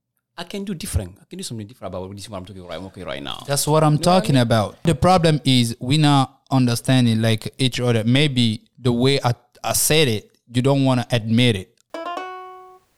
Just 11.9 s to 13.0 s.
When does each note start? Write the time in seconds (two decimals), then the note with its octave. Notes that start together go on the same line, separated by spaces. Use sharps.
11.94 E4
12.06 F4
12.17 F#4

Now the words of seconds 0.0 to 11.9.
I can do different. I can do something different about this. What I'm talking right. I'm okay right now. That's what I'm talking about. The problem is we're not understanding like each other. Maybe the way I, I said it, you don't want to admit it.